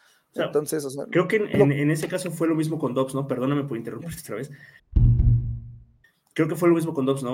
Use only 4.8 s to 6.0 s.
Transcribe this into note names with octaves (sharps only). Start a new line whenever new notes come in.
A#2
A#2